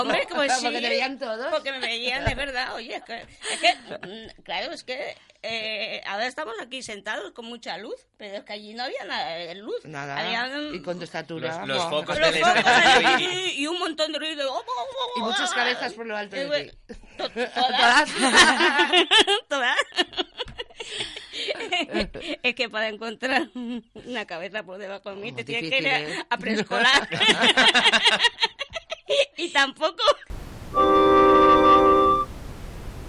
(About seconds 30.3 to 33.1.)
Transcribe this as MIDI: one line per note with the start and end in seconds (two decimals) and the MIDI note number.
30.75 32.19 43
30.75 32.19 60
30.75 32.19 63
30.75 32.19 67
30.75 32.19 86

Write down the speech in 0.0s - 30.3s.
Hombre, pues sí. Porque te veían todos. Porque me veían, de verdad. Oye, es que, es que, mm, claro, es que eh, ahora estamos aquí sentados con mucha luz, pero es que allí no había nada de luz. Nada. Había, Y con tu estatura. Los- los focos del allí y un montón de ruido. Y muchas cabezas por lo alto de ti. to- Todas. Todas. es que para encontrar una cabeza por debajo de mí te tienes que ir a, a preescolar. y tampoco